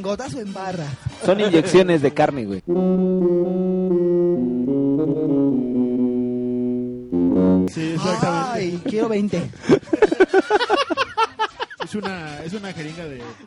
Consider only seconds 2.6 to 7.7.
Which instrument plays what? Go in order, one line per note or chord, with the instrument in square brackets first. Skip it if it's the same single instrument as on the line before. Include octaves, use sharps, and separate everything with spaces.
[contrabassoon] F3
F#3
F#3
F3
F#3
F3
B2
C#3
D#3
C#3
D#3
C#3
B2
B2
B2
F2
G#2
F#2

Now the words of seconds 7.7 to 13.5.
Sí, exactamente. Ay, quiero 20. Es una, es una jeringa de,